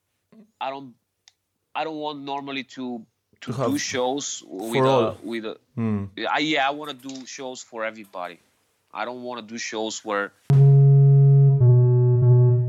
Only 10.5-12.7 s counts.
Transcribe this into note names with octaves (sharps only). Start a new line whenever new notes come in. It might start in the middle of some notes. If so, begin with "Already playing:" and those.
Already playing: C#3
B2
B2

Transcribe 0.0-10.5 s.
I don't I don't want normally to to, To do shows with all. a with a Hmm. I, yeah, I want to do shows for everybody. I don't want to do shows where